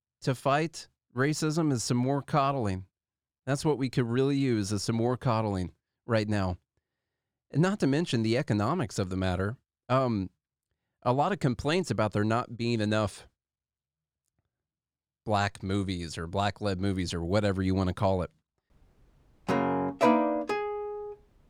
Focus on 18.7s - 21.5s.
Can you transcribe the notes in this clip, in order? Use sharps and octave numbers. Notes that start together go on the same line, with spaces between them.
F#2 C#3 A#3
A#3 D4 D#4 B4 D5 E5
G#4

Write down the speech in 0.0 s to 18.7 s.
to fight racism is some more coddling. That's what we could really use is some more coddling right now. And not to mention the economics of the matter. Um, a lot of complaints about there not being enough black movies or black led movies or whatever you want to call it.